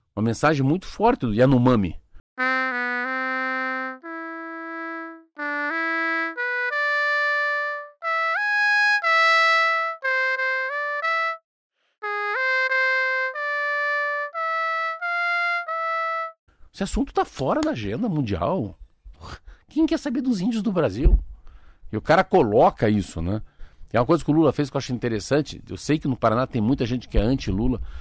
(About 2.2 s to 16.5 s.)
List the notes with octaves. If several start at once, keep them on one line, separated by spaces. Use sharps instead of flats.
C4
B3
C4
E4
D4
E4
B4
D5
E5
G#5
E5
C5
C5
D5
E5
G#4
C5
C5
D5
E5
F5
E5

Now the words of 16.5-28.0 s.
Esse assunto tá fora da agenda mundial. Quem quer saber dos índios do Brasil? E o cara coloca isso, né? É uma coisa que o Lula fez que eu acho interessante. Eu sei que no Paraná tem muita gente que é anti-Lula,